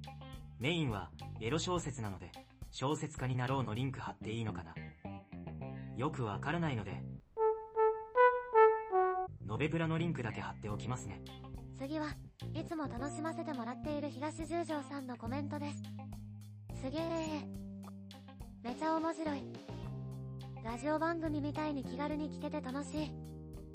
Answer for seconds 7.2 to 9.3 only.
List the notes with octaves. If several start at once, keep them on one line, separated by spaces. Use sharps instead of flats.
A4
A4
B4
A4
F#4